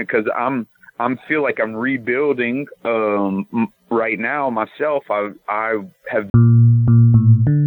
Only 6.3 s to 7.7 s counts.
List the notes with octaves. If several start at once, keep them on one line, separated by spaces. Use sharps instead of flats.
A#2
A#2
A2
D3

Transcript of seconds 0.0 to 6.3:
it because I'm, I'm feel like I'm rebuilding, um, right now myself. I, I have